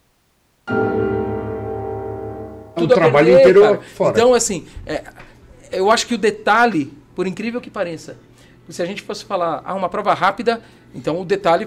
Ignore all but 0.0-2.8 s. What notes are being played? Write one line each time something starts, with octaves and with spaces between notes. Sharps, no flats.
D1 G#2 A3 G4 F6